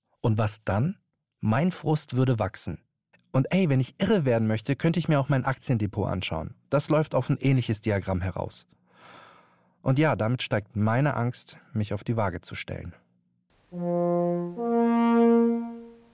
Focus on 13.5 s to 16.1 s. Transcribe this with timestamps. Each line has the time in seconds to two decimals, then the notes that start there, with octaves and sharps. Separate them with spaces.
13.74 F3
14.59 A#3